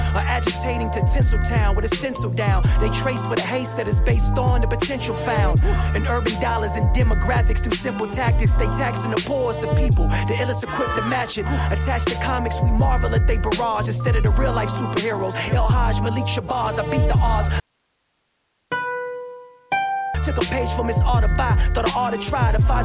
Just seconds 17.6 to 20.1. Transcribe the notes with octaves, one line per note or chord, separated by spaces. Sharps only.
B4
G5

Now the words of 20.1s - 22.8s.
Took a page from his art to buy, thought I ought to try to find